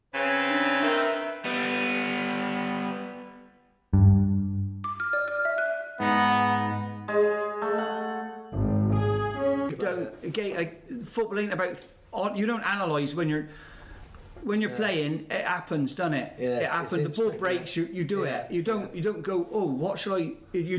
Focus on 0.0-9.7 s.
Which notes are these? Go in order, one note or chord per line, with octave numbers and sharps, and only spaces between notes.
C#3 C4 B4
D4
D#3 E5
G3 B3
G2
D6
F6
D5
F6
E5
F#6
G#2 B3 D#4
G#3
A3
F#5
G#1
G#4
C#4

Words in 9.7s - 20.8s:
think don't it. again like, football ain't about you don't analyze when you're when you're Yeah. playing it happens doesn't it Yeah, it happens the ball instinct, breaks you, you do Yeah, it you don't you don't go oh what should I you